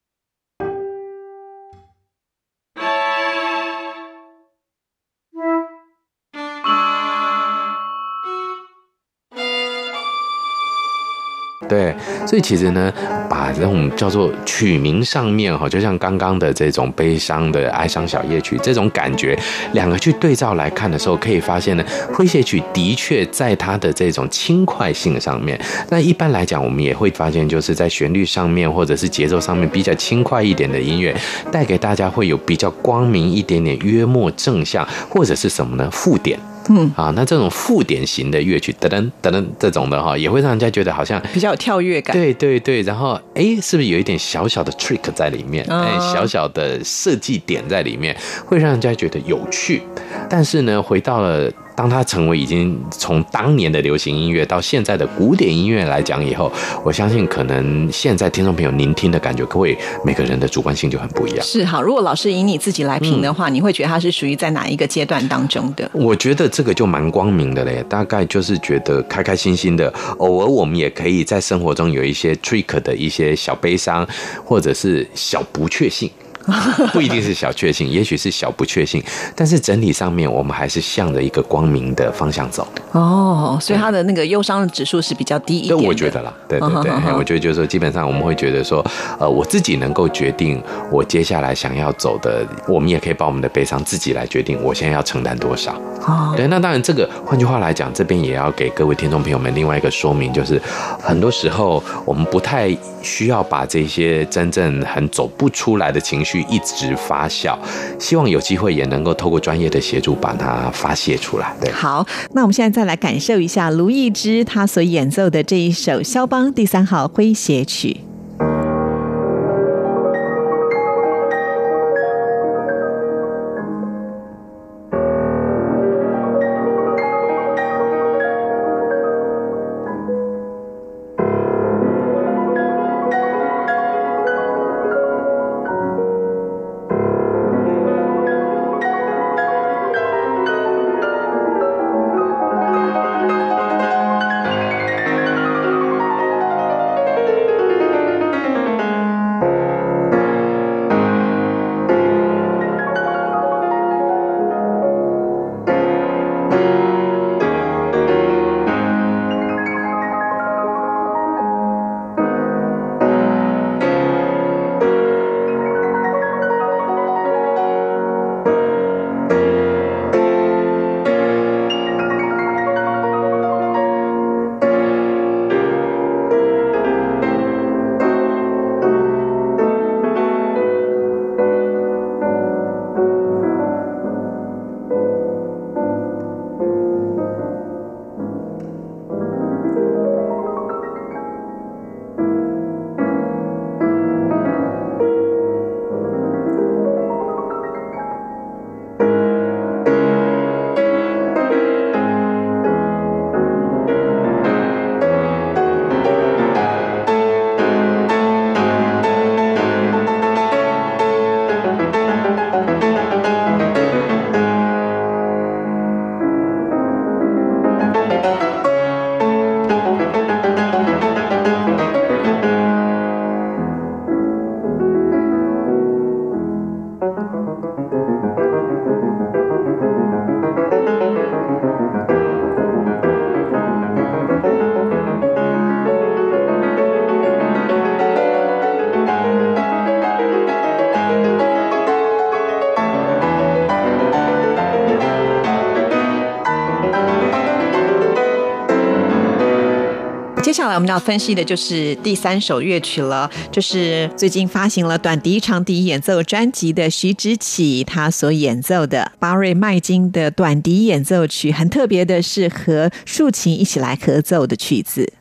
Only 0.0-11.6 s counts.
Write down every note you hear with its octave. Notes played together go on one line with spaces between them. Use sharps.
G4
E4 C#5 A5
E4
D4
G#3 D4 C#6 E6 F#7
F#4
B3 F5
D6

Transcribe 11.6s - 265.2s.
对，所以其实呢，把这种叫做曲名上面哈，就像刚刚的这种悲伤的哀伤小夜曲这种感觉，两个去对照来看的时候，可以发现呢，诙谐曲的确在它的这种轻快性上面，那一般来讲，我们也会发现，就是在旋律上面或者是节奏上面比较轻快一点的音乐，带给大家会有比较光明一点点、约莫正向，或者是什么呢？负点。嗯啊，那这种附点型的乐曲，噔噔噔噔这种的哈，也会让人家觉得好像比较有跳跃感。对对对，然后哎，是不是有一点小小的 trick 在里面？嗯哎，小小的设计点在里面，会让人家觉得有趣。但是呢，回到了当它成为已经从当年的流行音乐到现在的古典音乐来讲以后，我相信可能现在听众朋友您听的感觉，各位每个人的主观性就很不一样。是好，如果老师以你自己来评的嗯话，你会觉得它是属于在哪一个阶段当中的？我觉得这个就蛮光明的嘞，大概就是觉得开开心心的，偶尔我们也可以在生活中有一些 trick 的一些小悲伤，或者是小不确信。不一定是小确幸，也许是小不确幸，但是整体上面我们还是向着一个光明的方向走。哦，所以他的那个忧伤的指数是比较低一，点的。我觉得啦，对对对，我觉得就是说，基本上我们会觉得说，呃，我自己能够决定我接下来想要走的，我们也可以把我们的悲伤自己来决定，我现在要承担多少。哦，对，那当然，这个换句话来讲，这边也要给各位听众朋友们另外一个说明，就是很多时候我们不太需要把这些真正很走不出来的情绪一直发酵，希望有机会也能够透过专业的协助把它发泄出来。对。好，那我们现在再来感受一下卢艺之他所演奏的这一首肖邦第三号诙谐曲。我们要分析的就是第三首乐曲了，就是最近发行了短笛长笛演奏专辑的徐之启他所演奏的巴瑞麦金的短笛演奏曲，很特别的是和竖琴一起来合奏的曲子。